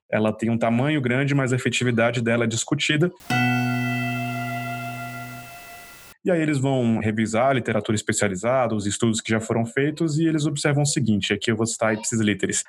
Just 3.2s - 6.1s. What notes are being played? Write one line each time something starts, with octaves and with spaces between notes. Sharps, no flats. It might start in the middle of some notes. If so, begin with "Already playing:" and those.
B2 F5 F#5 F6 B6 E7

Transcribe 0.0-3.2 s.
Ela tem um tamanho grande, mas a efetividade dela é discutida.